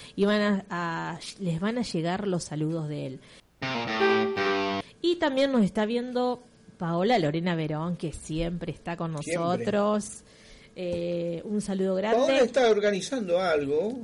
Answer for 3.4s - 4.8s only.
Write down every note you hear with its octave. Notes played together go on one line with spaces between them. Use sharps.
C3
A#2
A2
G4
G2 G4